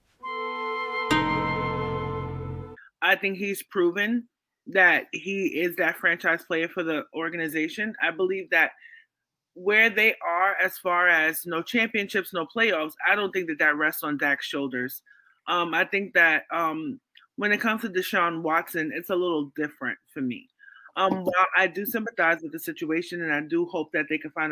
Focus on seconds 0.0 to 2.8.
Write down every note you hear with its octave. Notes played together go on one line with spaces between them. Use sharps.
B3 A4 C6
F1 A2 C#3 D#4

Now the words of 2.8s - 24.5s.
I think he's proven that he is that franchise player for the organization. I believe that where they are as far as no championships, no playoffs, I don't think that that rests on Dak's shoulders. Um, I think that um, when it comes to Deshaun Watson, it's a little different for me. Um, while I do sympathize with the situation and I do hope that they can find